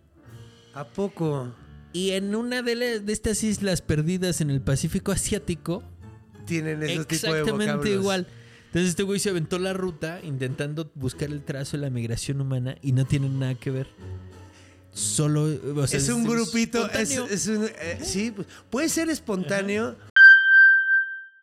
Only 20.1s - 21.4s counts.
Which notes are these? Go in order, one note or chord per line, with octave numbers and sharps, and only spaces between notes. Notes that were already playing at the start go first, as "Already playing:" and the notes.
G6